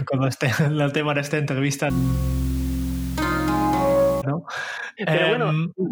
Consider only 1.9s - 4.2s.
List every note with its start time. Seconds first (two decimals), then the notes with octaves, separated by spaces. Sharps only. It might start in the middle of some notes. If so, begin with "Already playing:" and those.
Already playing: C2 C3 F3 C4 F#4
3.17 D#4 F4
3.48 G#3
3.73 F#3